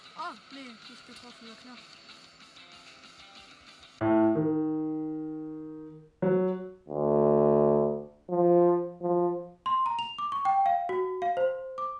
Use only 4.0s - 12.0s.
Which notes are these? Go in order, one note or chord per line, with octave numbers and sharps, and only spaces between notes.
A2
D#3
F#3
D2
F3
F3
C6
A#5
F7
D6
C#6
G5
F5
F#4
F5
C5
D6